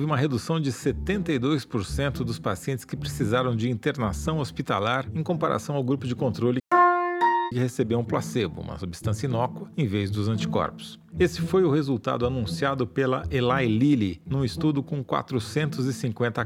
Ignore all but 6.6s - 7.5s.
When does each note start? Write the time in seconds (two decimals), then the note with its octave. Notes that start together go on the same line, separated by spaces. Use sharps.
6.71 F4
7.21 A#5